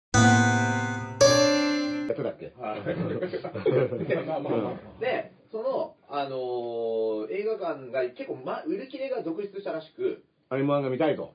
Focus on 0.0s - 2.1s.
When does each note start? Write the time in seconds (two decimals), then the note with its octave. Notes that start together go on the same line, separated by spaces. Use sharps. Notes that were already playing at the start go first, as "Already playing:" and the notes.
0.14 A2 C3 A#3 B3
1.21 C4 D4 C#5 D5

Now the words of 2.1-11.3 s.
やってたっけ？はい。で、その、あのー映画館が結構、ま、売り切れが続出したらしく、M1 が見たいと。